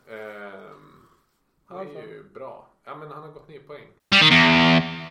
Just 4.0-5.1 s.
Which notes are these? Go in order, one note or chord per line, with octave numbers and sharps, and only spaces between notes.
G3
D#3
E2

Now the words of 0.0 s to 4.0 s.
Ehm, han är Varför? ju bra. Ja men han har gått ner i poäng.